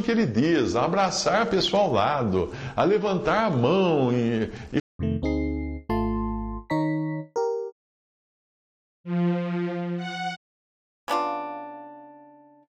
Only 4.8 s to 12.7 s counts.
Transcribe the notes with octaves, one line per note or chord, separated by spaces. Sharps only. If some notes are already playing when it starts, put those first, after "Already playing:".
F2 C3 D#3 A3
D2 C4 D#4 G#4 C7
G#1 A3 F4 A5 C6
D#3 D#4 C#5 A#5 B6
G4 A#4
F3
F#5
C#3 B3 D4 F4